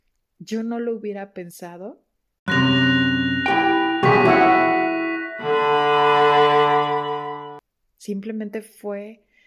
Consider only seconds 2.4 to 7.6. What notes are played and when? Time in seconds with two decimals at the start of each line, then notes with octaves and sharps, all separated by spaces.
2.48 F#2 C3 F#6 A#6 F7
3.46 E4 G4 G5
4.03 B2 F3 F#3 G4 G#4 C#6 B6
4.25 E4 F#4 E5 F#5
5.41 D3 B5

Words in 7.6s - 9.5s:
simplemente fue